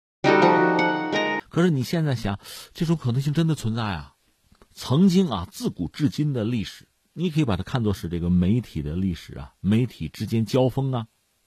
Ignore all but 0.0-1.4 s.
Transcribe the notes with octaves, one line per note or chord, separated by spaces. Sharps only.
G3 D#4 F#4 A4
F3 F#4
F#5
G#3 A#4 D#5 A#5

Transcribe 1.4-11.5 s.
可是你现在想，这种可能性真的存在啊。曾经啊，自古至今的历史，你可以把它看作是这个媒体的历史啊，媒体之间交锋啊，